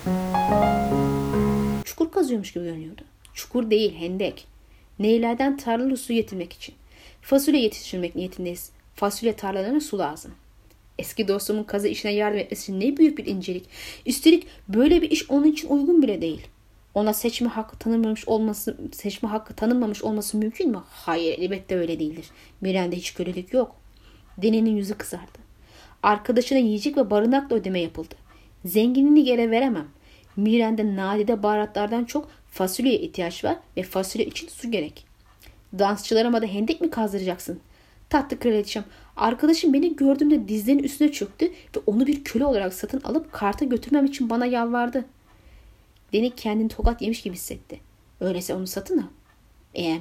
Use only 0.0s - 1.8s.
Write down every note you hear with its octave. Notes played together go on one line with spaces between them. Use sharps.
F#3
G#5
C#2 D#5
F5
C#3
C#2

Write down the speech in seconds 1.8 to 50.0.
çukur kazıyormuş gibi görünüyordu. Çukur değil hendek. Neylerden tarlalı su getirmek için. Fasulye yetiştirmek niyetindeyiz. Fasulye tarlalarına su lazım. Eski dostumun kazı işine yardım etmesi ne büyük bir incelik. Üstelik böyle bir iş onun için uygun bile değil. Ona seçme hakkı tanınmamış olması, seçme hakkı tanınmamış olması mümkün mü? Hayır, elbette öyle değildir. Miren'de hiç kölelik yok. Denenin yüzü kızardı. Arkadaşına yiyecek ve barınakla ödeme yapıldı. Zenginliğini geri veremem. Miren'de nadide baharatlardan çok fasulyeye ihtiyaç var ve fasulye için su gerek. Dansçılarıma da hendek mi kazdıracaksın? Tatlı kraliçem. Arkadaşım beni gördüğümde dizlerinin üstüne çöktü ve onu bir köle olarak satın alıp karta götürmem için bana yalvardı. Deni kendini tokat yemiş gibi hissetti. Öyleyse onu satın al. Eğer